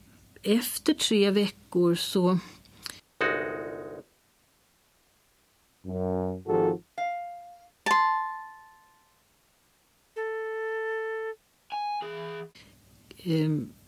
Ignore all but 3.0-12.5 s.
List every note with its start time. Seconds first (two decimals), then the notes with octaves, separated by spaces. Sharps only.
3.21 G1 C2 G#3 D#4 F#4
5.86 F#2
6.47 G#1 G#2 F3 F#4 G4 A4
6.98 F5
7.86 A5 C6
10.16 A4
11.72 G#5
12.02 E3 G#4